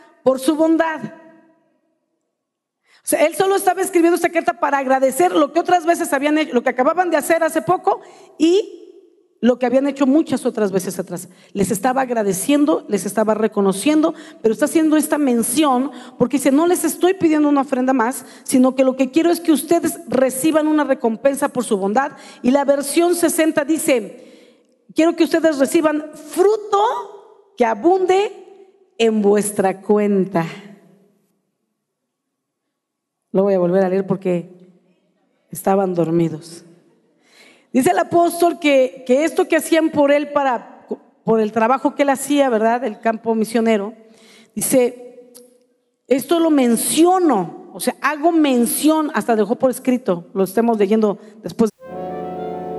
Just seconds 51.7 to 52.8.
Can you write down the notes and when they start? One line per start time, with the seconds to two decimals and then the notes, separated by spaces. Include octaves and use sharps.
51.81 F2 D3 F#3 A3 C5
51.95 C#5
52.08 D5
52.22 E5
52.36 F5
52.54 A5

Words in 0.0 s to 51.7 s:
por su bondad. Él solo estaba escribiendo esta carta para agradecer lo que otras veces habían hecho, lo que acababan de hacer hace poco y lo que habían hecho muchas otras veces atrás. Les estaba agradeciendo, les estaba reconociendo, pero está haciendo esta mención porque dice, no les estoy pidiendo una ofrenda más, sino que lo que quiero es que ustedes reciban una recompensa por su bondad. Y la versión 60 dice, quiero que ustedes reciban fruto que abunde en vuestra cuenta. Lo voy a volver a leer porque estaban dormidos. Dice el apóstol que, que esto que hacían por él para, por el trabajo que él hacía, ¿verdad? El campo misionero, dice, esto lo menciono, o sea, hago mención, hasta dejó por escrito, lo estamos leyendo después